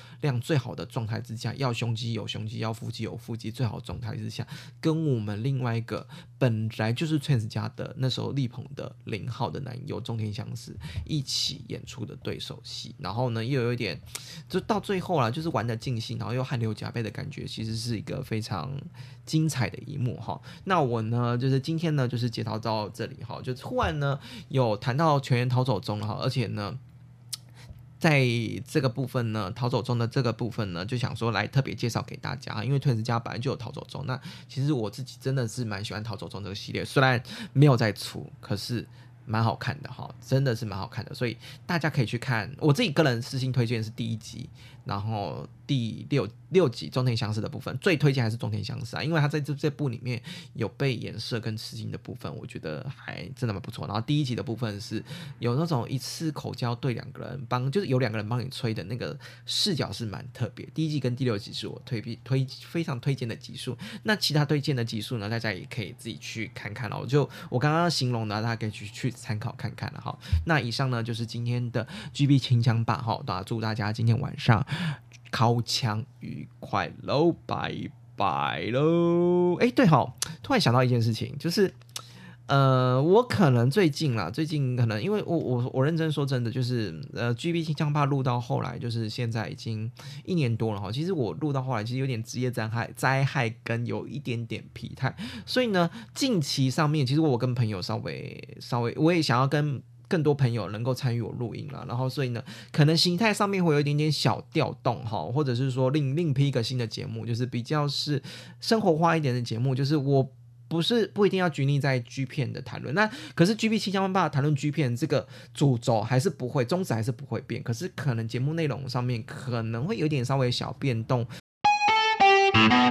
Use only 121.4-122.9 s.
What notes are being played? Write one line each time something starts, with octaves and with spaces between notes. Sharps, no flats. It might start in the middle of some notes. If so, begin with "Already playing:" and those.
G#5
A4
G4
A2
B2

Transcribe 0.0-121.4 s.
量、最好的状态之下，要胸肌有胸肌，要腹肌有腹肌，最好状态之下，跟我们另外一个 本来就是 Trans 家的那时候力捧的零号的男友中田相思 一起演出的对手戏，然后呢又有一点，就到最后啦，就是玩的尽兴，然后又汗流浃背的感觉，其实是一个非常精彩的一幕哈。那我呢，就是今天呢，就是介绍到这里哈，就突然呢有谈到全员逃走中哈，而且呢，在这个部分呢，逃走中的这个部分呢，就想说来特别介绍给大家，因为推子家本来就有逃走中，那其实我自己真的是蛮喜欢逃走中这个系列，虽然没有在出，可是。蛮好看的哈，真的是蛮好看的，所以大家可以去看。我自己个人私信推荐是第一集，然后第六六集中田相似的部分，最推荐还是中田相似啊，因为他在这这部里面有被颜色跟吃惊的部分，我觉得还真的蛮不错。然后第一集的部分是有那种一次口交对两个人帮，就是有两个人帮你吹的那个视角是蛮特别。第一集跟第六集是我推推非常推荐的集数，那其他推荐的集数呢，大家也可以自己去看看哦。就我刚刚形容的，大家可以去去。参考看看了哈，那以上呢就是今天的 GB 清枪版哈，大家祝大家今天晚上 靠枪愉快喽，拜拜喽！哎，对哈，突然想到一件事情，就是。呃，我可能最近啦，最近可能因为我我我认真说真的，就是呃，G B 枪怕录到后来，就是现在已经 一年多了哈。其实我录到后来，其实有点职业灾害灾害跟有一点点疲态，所以呢，近期上面其实我跟朋友稍微稍微，我也想要跟更多朋友能够参与我录音了，然后所以呢，可能形态上面会有一点点小调动哈，或者是说另另批一个新的节目，就是比较是生活化一点的节目，就是我。不是不一定要拘泥在 G 片的谈论，那可是 G B 七千万八谈论 G 片这个主轴还是不会，宗旨还是不会变。可是可能节目内容上面可能会有点稍微小变动，